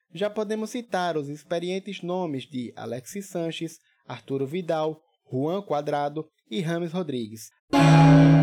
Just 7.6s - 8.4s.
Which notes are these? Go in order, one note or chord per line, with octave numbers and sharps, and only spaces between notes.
E2 D#3 C#4 E4 F4